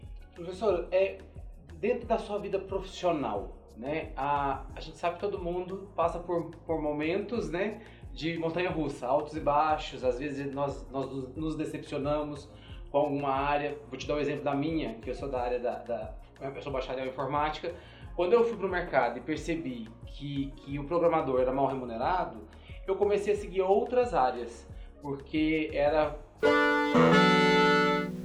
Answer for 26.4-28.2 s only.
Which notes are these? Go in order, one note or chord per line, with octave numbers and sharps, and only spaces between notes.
D4 A4 B4 D5
E2 A#2 E3 B3
F#3 D4 A4